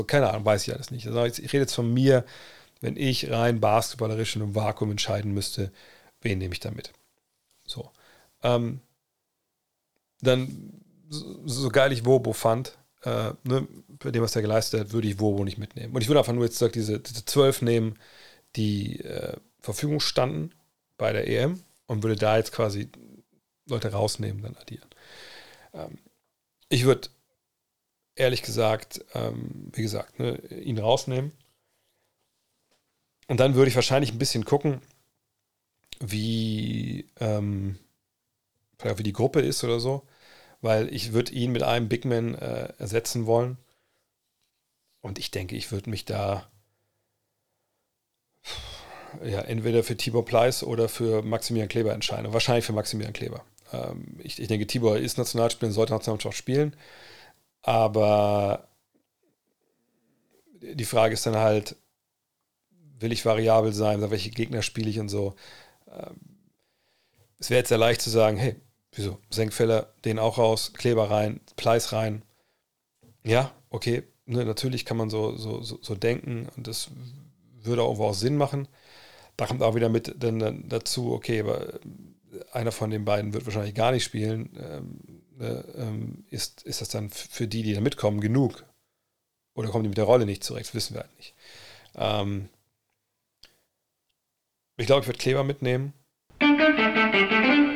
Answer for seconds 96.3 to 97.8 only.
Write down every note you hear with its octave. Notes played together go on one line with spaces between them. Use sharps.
D4
D#4
A3
A3
G3
A3
C4
D4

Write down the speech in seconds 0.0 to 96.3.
Keine Ahnung, weiß ich alles nicht. Also ich rede jetzt von mir, wenn ich rein basketballerisch in einem Vakuum entscheiden müsste, wen nehme ich da mit? So. Ähm, dann, so, so geil ich Wobo fand, äh, ne, bei dem, was er geleistet hat, würde ich Wobo nicht mitnehmen. Und ich würde einfach nur jetzt diese, diese zwölf nehmen, die äh, Verfügung standen bei der EM und würde da jetzt quasi Leute rausnehmen, dann addieren. Ähm, ich würde ehrlich gesagt, ähm, wie gesagt, ne, ihn rausnehmen. Und dann würde ich wahrscheinlich ein bisschen gucken, wie, ähm, wie die Gruppe ist oder so, weil ich würde ihn mit einem Big Man äh, ersetzen wollen. Und ich denke, ich würde mich da ja, entweder für Tibor Pleiss oder für Maximilian Kleber entscheiden. Wahrscheinlich für Maximilian Kleber. Ähm, ich, ich, denke, Tibor ist Nationalspieler, sollte Nationalmannschaft spielen. Aber die Frage ist dann halt, will ich variabel sein, welche Gegner spiele ich und so. Ähm, es wäre jetzt sehr leicht zu sagen, hey, wieso, Senkfeller, den auch raus, Kleber rein, Pleiss rein. Ja, okay, ne, natürlich kann man so, so, so, so denken und das würde auch irgendwo auch Sinn machen. Da kommt auch wieder mit dann dazu, okay, aber einer von den beiden wird wahrscheinlich gar nicht spielen. Ähm, ne, ähm, ist, ist das dann für die, die da mitkommen, genug? Oder kommen die mit der Rolle nicht zurecht? Das wissen wir halt nicht. Ähm, ich glaube, ich würde Kleber mitnehmen.